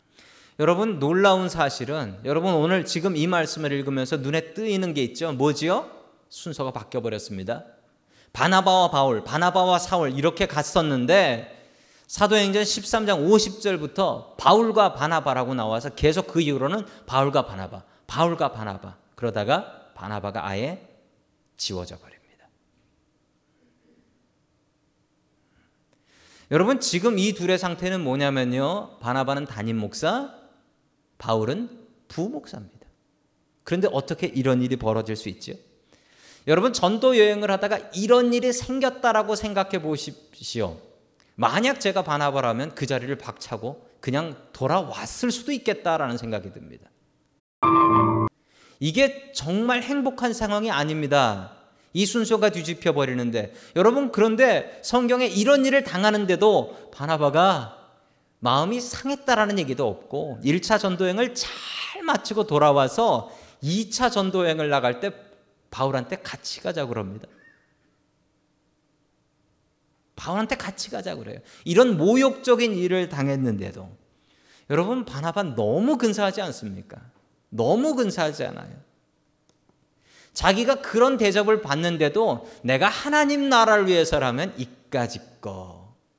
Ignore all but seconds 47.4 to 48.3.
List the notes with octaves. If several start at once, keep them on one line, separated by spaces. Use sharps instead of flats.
E3 C6 D6
C6 D6
A2
B5 C#6
A2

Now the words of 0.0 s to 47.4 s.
여러분 놀라운 사실은 여러분 오늘 지금 이 말씀을 읽으면서 눈에 뜨이는 게 있죠. 뭐지요? 순서가 바뀌어 버렸습니다. 바나바와 바울, 바나바와 사울 이렇게 갔었는데 사도행전 13장 50절부터 바울과 바나바라고 나와서 계속 그 이후로는 바울과 바나바, 바울과 바나바 그러다가 바나바가 아예 지워져 버립니다. 여러분 지금 이 둘의 상태는 뭐냐면요. 바나바는 담임 목사, 바울은 부목사입니다. 그런데 어떻게 이런 일이 벌어질 수 있죠? 여러분 전도 여행을 하다가 이런 일이 생겼다라고 생각해 보십시오. 만약 제가 바나바라면 그 자리를 박차고 그냥 돌아왔을 수도 있겠다라는 생각이 듭니다.